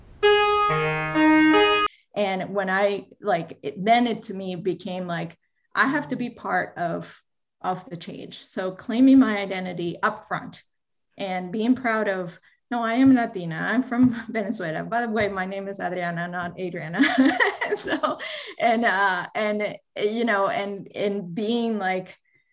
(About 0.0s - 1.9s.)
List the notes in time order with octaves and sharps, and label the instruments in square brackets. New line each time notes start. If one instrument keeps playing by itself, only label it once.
[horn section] G#4
D#3
D#4
G#4